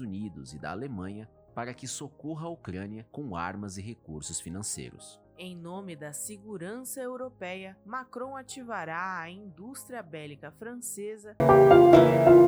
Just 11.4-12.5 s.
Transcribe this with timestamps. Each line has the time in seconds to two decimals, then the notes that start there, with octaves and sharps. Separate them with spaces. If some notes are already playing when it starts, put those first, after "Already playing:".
Already playing: C#3 E3 A#3
11.49 G4 G5
11.71 F4 F5
11.93 C#3 E3 A#3 E4 E5
12.27 F4 F5